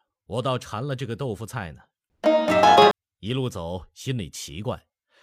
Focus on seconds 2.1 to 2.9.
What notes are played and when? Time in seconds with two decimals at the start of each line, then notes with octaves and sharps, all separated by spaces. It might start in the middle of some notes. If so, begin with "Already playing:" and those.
2.24 A#3 D#4
2.48 F#2 D#4 G4 E5
2.63 B3 F4 A4 G#5
2.77 G3 G#3 G#4 C#5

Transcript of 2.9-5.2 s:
一路走，心里奇怪，